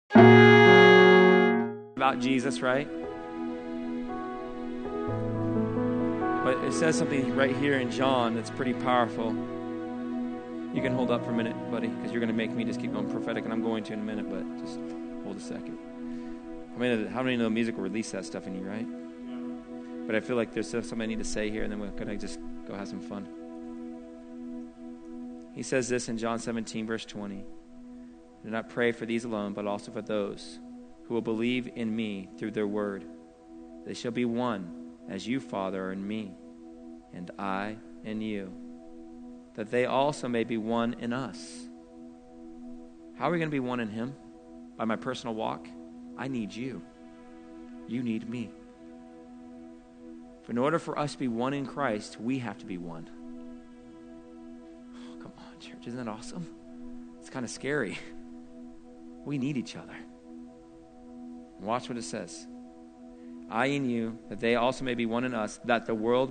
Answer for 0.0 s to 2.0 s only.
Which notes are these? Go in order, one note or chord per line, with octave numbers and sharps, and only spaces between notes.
A#2 F#4 G#4
F#3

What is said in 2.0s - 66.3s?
about Jesus, right? But it says something right here in John that's pretty powerful. You can hold up for a minute, buddy, because you're going to make me just keep going prophetic, and I'm going to in a minute, but just hold a second. How many, how many know music will release that stuff in you, right? But I feel like there's something I need to say here, and then we're going to just go have some fun. He says this in John 17, verse 20 Do not pray for these alone, but also for those who will believe in me through their word. They shall be one, as you, Father, are in me, and I in you, that they also may be one in us. How are we going to be one in Him? by my personal walk, I need you. You need me. For in order for us to be one in Christ, we have to be one. Oh, come on, church. Isn't that awesome? It's kind of scary. We need each other. Watch what it says. I in you, that they also may be one in us, that the world